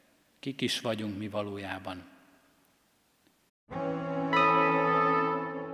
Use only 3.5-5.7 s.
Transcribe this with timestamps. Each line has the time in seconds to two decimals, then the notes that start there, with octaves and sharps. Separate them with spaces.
3.70 E3 C4 C#4
4.33 A4 B5 D#6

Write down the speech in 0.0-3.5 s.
Kik is vagyunk mi valójában.